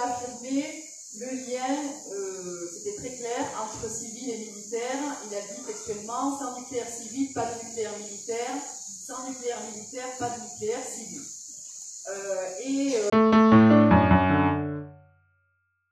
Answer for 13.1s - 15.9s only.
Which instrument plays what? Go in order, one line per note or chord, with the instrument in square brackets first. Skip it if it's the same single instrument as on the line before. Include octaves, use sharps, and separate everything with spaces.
[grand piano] A3
A3
A2
D4
F#2
F#2
D3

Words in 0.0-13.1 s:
affirmé le lien, euh, c'était très clair, entre civil et militaire. Il a dit textuellement, sans nucléaire civil, pas de nucléaire militaire, sans nucléaire militaire, pas de nucléaire civil. et